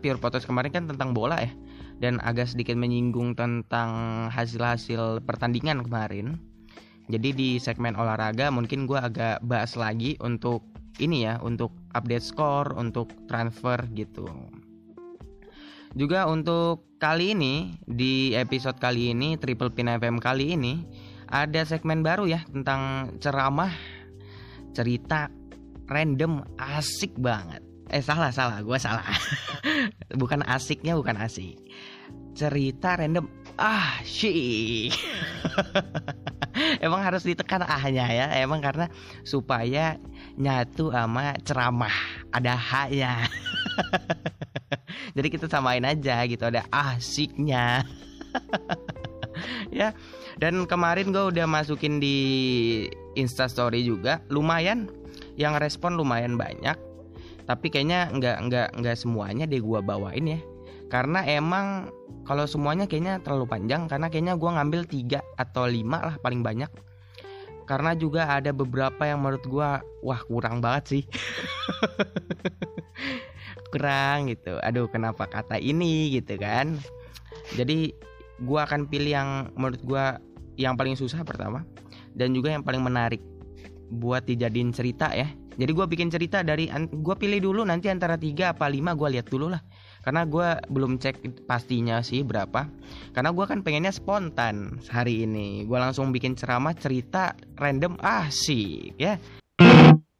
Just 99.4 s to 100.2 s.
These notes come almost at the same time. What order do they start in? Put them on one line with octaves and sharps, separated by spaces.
F3 A#3 B3 D#3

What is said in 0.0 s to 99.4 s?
Pure Podcast kemarin kan tentang bola ya dan agak sedikit menyinggung tentang hasil-hasil pertandingan kemarin. Jadi di segmen olahraga mungkin gue agak bahas lagi untuk ini ya, untuk update skor, untuk transfer gitu. Juga untuk kali ini di episode kali ini Triple Pin FM kali ini ada segmen baru ya tentang ceramah cerita random asik banget. Eh salah salah, gue salah. bukan asiknya bukan asik. Cerita random ah sih. emang harus ditekan ahnya ya, emang karena supaya nyatu sama ceramah ada haknya. Jadi kita samain aja gitu ada asiknya. ya. Dan kemarin gue udah masukin di Instastory juga, lumayan yang respon lumayan banyak tapi kayaknya nggak nggak nggak semuanya deh gua bawain ya. Karena emang kalau semuanya kayaknya terlalu panjang karena kayaknya gua ngambil tiga atau lima lah paling banyak. Karena juga ada beberapa yang menurut gua wah kurang banget sih. Kurang gitu. Aduh kenapa kata ini gitu kan? Jadi gua akan pilih yang menurut gua yang paling susah pertama dan juga yang paling menarik buat dijadiin cerita ya jadi gue bikin cerita dari gue pilih dulu nanti antara tiga apa lima gue lihat dulu lah. Karena gue belum cek pastinya sih berapa. Karena gue kan pengennya spontan hari ini. Gue langsung bikin ceramah cerita random. Ah sih ya.